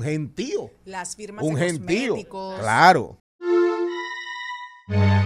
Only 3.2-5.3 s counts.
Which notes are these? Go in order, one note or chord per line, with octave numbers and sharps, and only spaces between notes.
F4 A4
B5 A#6
G2 G#3 D#5 A5 C#7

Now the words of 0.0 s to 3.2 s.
gentío Las firmas un de gentío. Claro,